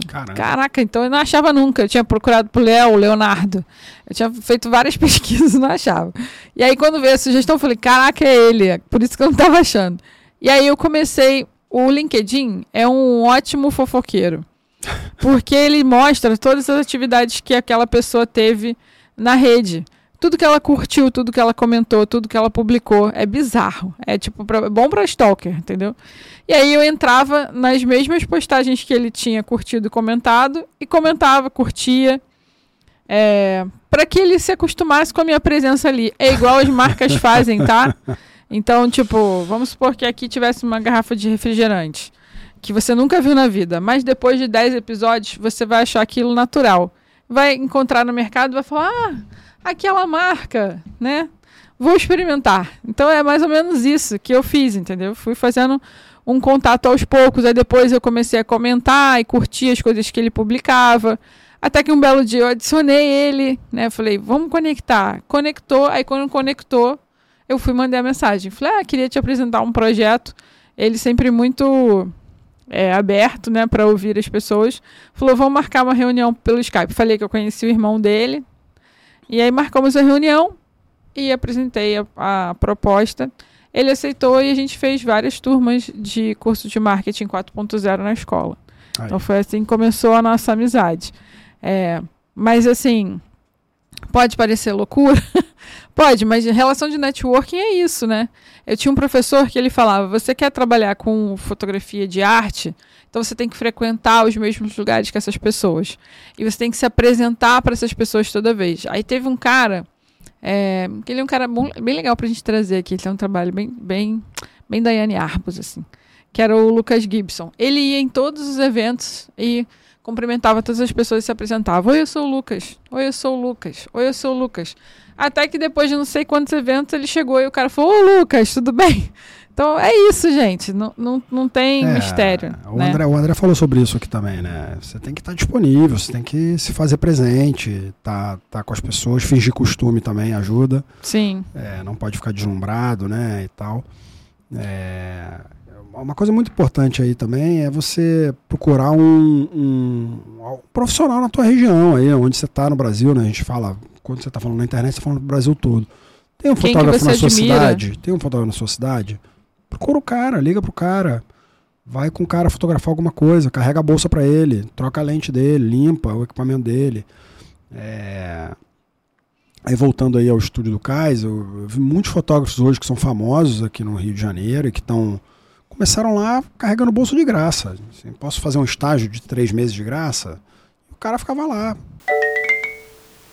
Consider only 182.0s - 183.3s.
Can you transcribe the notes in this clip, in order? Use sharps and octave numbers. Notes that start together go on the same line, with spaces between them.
A4 D5 F#5 B6
A#6
B6
C#7
C7
C#7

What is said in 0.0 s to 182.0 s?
Caramba. Caraca, então eu não achava nunca. Eu tinha procurado por Léo, Leonardo. Eu tinha feito várias pesquisas e não achava. E aí, quando veio a sugestão, eu falei: caraca, é ele. É por isso que eu não estava achando. E aí eu comecei. O LinkedIn é um ótimo fofoqueiro. Porque ele mostra todas as atividades que aquela pessoa teve na rede tudo que ela curtiu, tudo que ela comentou, tudo que ela publicou. É bizarro. É tipo pra, bom para stalker, entendeu? E aí eu entrava nas mesmas postagens que ele tinha curtido e comentado e comentava, curtia. É, para que ele se acostumasse com a minha presença ali. É igual as marcas fazem, tá? Então, tipo, vamos supor que aqui tivesse uma garrafa de refrigerante que você nunca viu na vida, mas depois de 10 episódios você vai achar aquilo natural. Vai encontrar no mercado e vai falar: "Ah, aquela marca, né? Vou experimentar. Então é mais ou menos isso que eu fiz, entendeu? Fui fazendo um contato aos poucos, aí depois eu comecei a comentar e curtir as coisas que ele publicava. Até que um belo dia eu adicionei ele, né? Falei, vamos conectar. Conectou, aí quando conectou, eu fui mandar a mensagem. Falei, ah, queria te apresentar um projeto. Ele sempre muito é, aberto, né, para ouvir as pessoas. Falou, vamos marcar uma reunião pelo Skype. Falei que eu conheci o irmão dele, e aí marcamos a reunião e apresentei a, a proposta. Ele aceitou e a gente fez várias turmas de curso de marketing 4.0 na escola. Aí. Então foi assim que começou a nossa amizade. É, mas assim, pode parecer loucura? pode, mas relação de networking é isso, né? Eu tinha um professor que ele falava: você quer trabalhar com fotografia de arte? Então você tem que frequentar os mesmos lugares que essas pessoas. E você tem que se apresentar para essas pessoas toda vez. Aí teve um cara, é, que ele é um cara bom, bem legal para a gente trazer aqui. Ele tem um trabalho bem, bem, bem Daiane Arbus, assim. Que era o Lucas Gibson. Ele ia em todos os eventos e cumprimentava todas as pessoas e se apresentava. Oi, eu sou o Lucas. Oi, eu sou o Lucas. Oi, eu sou o Lucas. Até que depois de não sei quantos eventos ele chegou e o cara falou: Ô, Lucas, tudo bem? Então é isso, gente. Não, não, não tem é, mistério. O, né? André, o André falou sobre isso aqui também, né? Você tem que estar disponível, você tem que se fazer presente, tá, tá com as pessoas, fingir costume também ajuda. Sim. É, não pode ficar deslumbrado, né? E tal. É, uma coisa muito importante aí também é você procurar um, um, um profissional na tua região aí, onde você está no Brasil, né? A gente fala, quando você está falando na internet, você está falando do Brasil todo. Tem um Quem fotógrafo na sua admira? cidade? Tem um fotógrafo na sua cidade? procura o cara, liga pro cara. Vai com o cara fotografar alguma coisa, carrega a bolsa para ele, troca a lente dele, limpa o equipamento dele. É... Aí voltando aí ao estúdio do Cais, eu, eu, vi muitos fotógrafos hoje que são famosos aqui no Rio de Janeiro e que estão começaram lá carregando bolso de graça. Assim, posso fazer um estágio de três meses de graça? O cara ficava lá